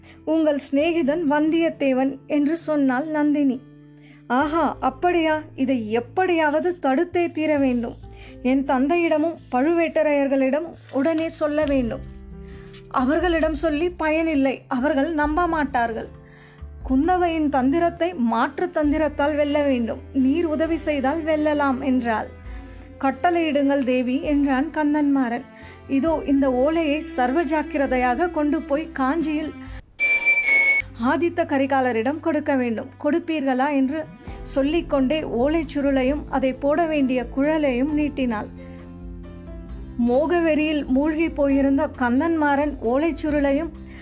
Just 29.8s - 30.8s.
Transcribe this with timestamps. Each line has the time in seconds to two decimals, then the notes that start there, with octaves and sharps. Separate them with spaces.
30.01 D7
30.45 C#7